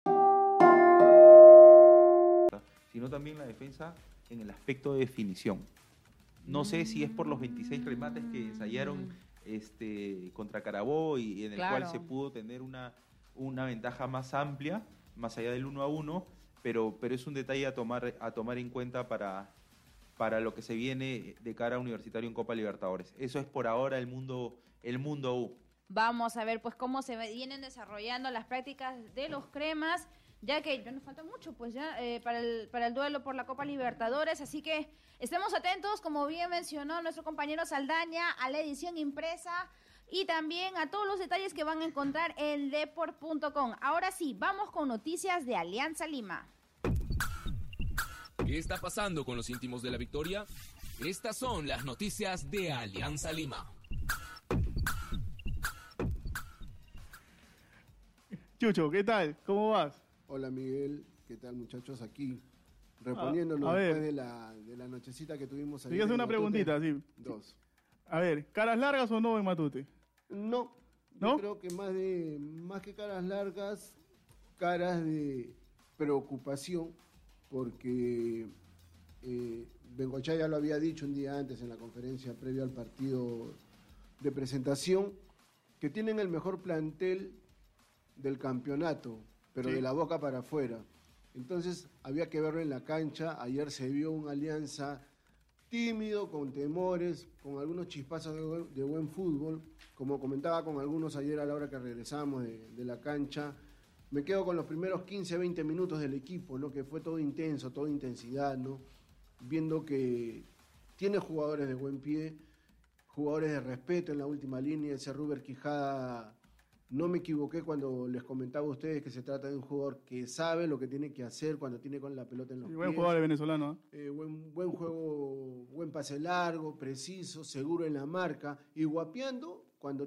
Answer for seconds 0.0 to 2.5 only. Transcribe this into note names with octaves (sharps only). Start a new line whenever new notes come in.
G4
F4
D#5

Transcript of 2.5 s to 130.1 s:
¿ah? sino también la defensa en el aspecto de definición. No sé si es por los 26 remates que ensayaron este, contra Carabó y, en el cual se pudo tener una, una ventaja más amplia, más allá del 1 a 1, pero, pero es un detalle a tomar, a tomar en cuenta para, para lo que se viene de cara a Universitario en Copa Libertadores. Eso es por ahora el mundo, el mundo U. Vamos a ver pues cómo se vienen desarrollando las prácticas de los cremas, ya que ya nos falta mucho pues ya eh, para, el, para el duelo por la Copa Libertadores, así que estemos atentos, como bien mencionó nuestro compañero Saldaña, a la edición impresa y también a todos los detalles que van a encontrar en deport.com. Ahora sí, vamos con noticias de Alianza Lima. ¿Qué está pasando con los íntimos de la victoria? Estas son las noticias de Alianza Lima. Chucho, ¿qué tal? ¿Cómo vas? Hola Miguel, ¿qué tal muchachos? Aquí reponiéndonos después de la, nochecita que tuvimos ayer. hacer una preguntita, sí. Dos. A ver, ¿caras largas o no en Matute? No. ¿No? Yo creo que más, de, más que caras largas, caras de preocupación porque eh, ya lo había dicho un día antes en la conferencia previa al partido de presentación, que tienen el mejor plantel del campeonato, pero de la boca para afuera. Entonces había que verlo en la cancha. Ayer se vio una alianza tímido, con temores, con algunos chispazos de buen, fútbol. Como comentaba con algunos ayer a la hora que regresamos de, de la cancha, me quedo con los primeros 15, 20 minutos del equipo, ¿no? que fue todo intenso, toda intensidad, ¿no? viendo que tiene jugadores de buen pie, jugadores de respeto en la última línea. Ese Ruber Quijada, no me equivoqué cuando les comentaba a ustedes que se trata de un jugador que sabe lo que tiene que hacer cuando tiene con la pelota en los Y pies. buen jugador venezolano. ¿eh? Eh, buen, buen juego, buen pase largo, preciso, seguro en la marca y guapeando cuando